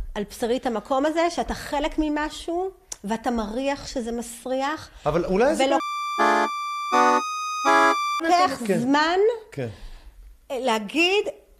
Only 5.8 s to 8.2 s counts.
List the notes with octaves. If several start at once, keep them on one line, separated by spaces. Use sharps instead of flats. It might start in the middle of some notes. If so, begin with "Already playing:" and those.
Already playing: D6
A3 D4 F4 G#4
B3 D4 F#4 D#6
C#4 E4 G#4 D6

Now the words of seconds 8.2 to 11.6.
ולוקח כן. זמן כן. להגיד,